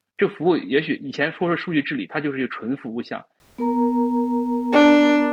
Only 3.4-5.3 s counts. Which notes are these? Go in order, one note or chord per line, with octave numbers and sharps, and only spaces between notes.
B3 A#4 A#5
D4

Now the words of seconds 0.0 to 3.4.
这服务也许以前说是数据治理，它就是一个纯服务项。